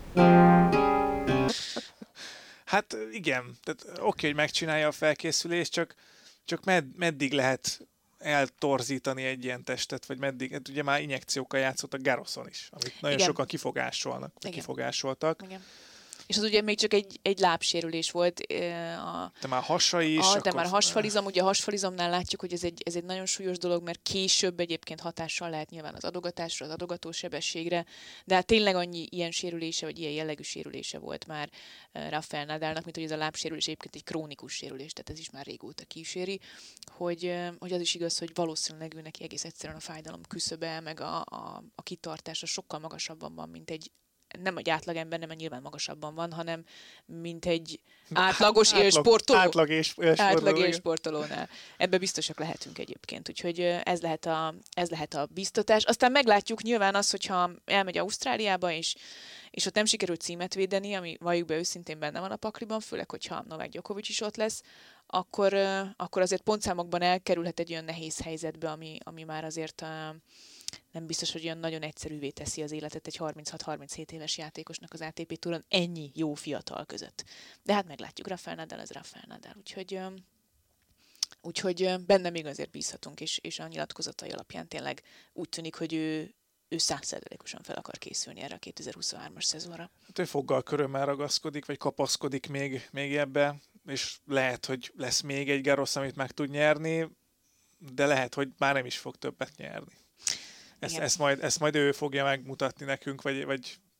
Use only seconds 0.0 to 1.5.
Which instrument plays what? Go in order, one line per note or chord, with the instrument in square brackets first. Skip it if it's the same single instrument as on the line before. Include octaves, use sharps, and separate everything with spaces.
[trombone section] F3 [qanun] G#3 C4 G4 A#4
[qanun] G3 C#4 G#4
C3 G3 C#4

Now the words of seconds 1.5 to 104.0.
Hát igen, tehát oké, okay, hogy megcsinálja a felkészülést, csak, csak med, meddig lehet eltorzítani egy ilyen testet, vagy meddig, hát ugye már injekciókkal játszott a Garoszon is, amit nagyon Igen. sokan kifogásolnak, Igen. kifogásoltak. Igen. És az ugye még csak egy, egy lábsérülés volt. A, de már hasa is. A, de már hasfalizom, ugye a hasfalizomnál látjuk, hogy ez egy, ez egy nagyon súlyos dolog, mert később egyébként hatással lehet nyilván az adogatásra, az adogató sebességre, de hát tényleg annyi ilyen sérülése, vagy ilyen jellegű sérülése volt már Rafael Nadalnak, mint hogy ez a lábsérülés egyébként egy krónikus sérülés, tehát ez is már régóta kíséri, hogy, hogy az is igaz, hogy valószínűleg ő neki egész egyszerűen a fájdalom küszöbe, meg a, a, a kitartása sokkal magasabban van, mint egy nem egy átlagember, nem nyilván magasabban van, hanem mint egy átlagos átlag, élsportoló. Átlag, élsportoló. Átlag élsportolónál. Ebbe biztosak lehetünk egyébként, úgyhogy ez lehet, a, ez lehet a biztatás. Aztán meglátjuk nyilván az, hogyha elmegy Ausztráliába, és, és ott nem sikerült címet védeni, ami valljuk be őszintén benne van a pakliban, főleg, hogyha Novák Djokovic is ott lesz, akkor, akkor azért pontszámokban elkerülhet egy olyan nehéz helyzetbe, ami, ami már azért nem biztos, hogy olyan nagyon egyszerűvé teszi az életet egy 36-37 éves játékosnak az ATP túron ennyi jó fiatal között. De hát meglátjuk, Rafael Nadal az Rafael Nadal, úgyhogy Úgyhogy benne még azért bízhatunk, és, és a nyilatkozatai alapján tényleg úgy tűnik, hogy ő, ő százszerzelékosan fel akar készülni erre a 2023-as szezonra. Hát ő foggal körömmel ragaszkodik, vagy kapaszkodik még, még ebbe, és lehet, hogy lesz még egy Garosz, amit meg tud nyerni, de lehet, hogy már nem is fog többet nyerni. Ezt, ezt, majd, ezt majd ő fogja megmutatni nekünk, vagy, vagy